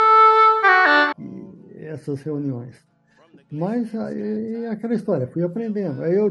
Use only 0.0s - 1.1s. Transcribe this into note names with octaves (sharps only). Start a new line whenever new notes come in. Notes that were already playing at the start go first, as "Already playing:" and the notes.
Already playing: A4
G4
F#4
D4